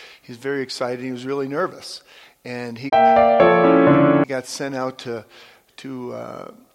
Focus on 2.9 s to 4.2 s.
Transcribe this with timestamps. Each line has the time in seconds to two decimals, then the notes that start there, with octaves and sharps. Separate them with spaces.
2.92 A#3 E5 G5
3.16 D5 F5
3.40 F3 A4 C#5
3.63 C#4 E4
3.87 D3 D4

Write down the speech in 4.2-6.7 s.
got sent out to to uh,